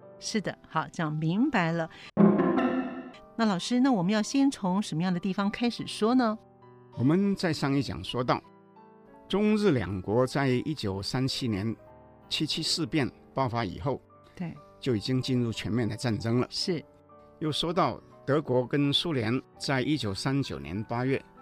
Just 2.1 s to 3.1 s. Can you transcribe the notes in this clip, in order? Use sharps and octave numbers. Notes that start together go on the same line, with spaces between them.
F3 G3 G#3 D#4 F4 F#4
C4 E4 F4
B3 C4 E5 A6 E7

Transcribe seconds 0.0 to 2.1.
是的，好，讲明白了。